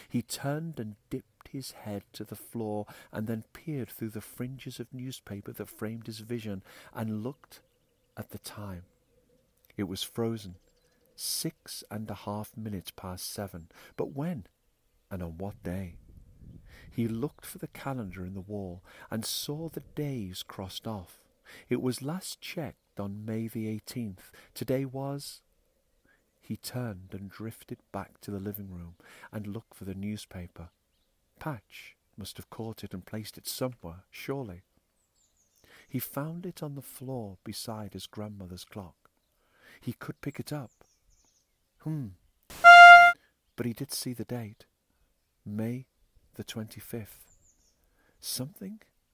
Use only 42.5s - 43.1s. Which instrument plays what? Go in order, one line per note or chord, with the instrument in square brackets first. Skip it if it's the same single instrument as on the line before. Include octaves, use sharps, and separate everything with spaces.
[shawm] F5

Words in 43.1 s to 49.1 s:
but he did see the date. May the 25th. Something